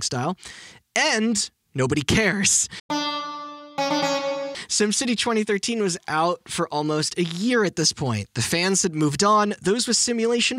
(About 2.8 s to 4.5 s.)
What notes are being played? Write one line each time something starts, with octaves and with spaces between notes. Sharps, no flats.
D4
C#4
D4
C#4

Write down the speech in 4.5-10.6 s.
SimCity 2013 was out for almost a year at this point. The fans had moved on. Those with simulation